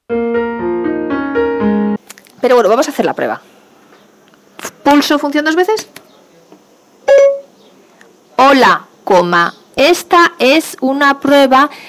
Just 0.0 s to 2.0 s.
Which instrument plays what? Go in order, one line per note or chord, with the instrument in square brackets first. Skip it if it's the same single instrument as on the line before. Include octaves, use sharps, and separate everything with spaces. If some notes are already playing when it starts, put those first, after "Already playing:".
[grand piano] A#3
A#4
F3
D#4
C#4
A#4
G#3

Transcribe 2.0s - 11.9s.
Pero bueno, vamos a hacer la prueba. Pulso función dos veces. Hola, coma. Esta es una prueba